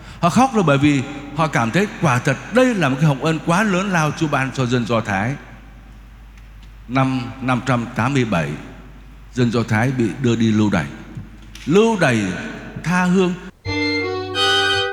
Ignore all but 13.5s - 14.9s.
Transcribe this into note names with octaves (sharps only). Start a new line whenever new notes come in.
G2 D4 A#4 C7
F#4
G4 B4 D#6 F#6 G6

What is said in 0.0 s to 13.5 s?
Họ khóc là bởi vì họ cảm thấy quả thật đây là một cái hồng ân quá lớn lao Chúa ban cho dân Do Thái. Năm 587 dân Do Thái bị đưa đi lưu đày. Lưu đày tha hương